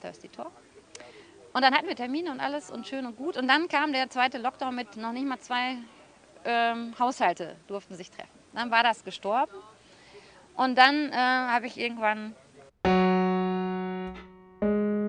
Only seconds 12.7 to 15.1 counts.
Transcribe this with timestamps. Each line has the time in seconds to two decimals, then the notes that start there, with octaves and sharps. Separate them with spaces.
12.85 F#3
14.62 G#3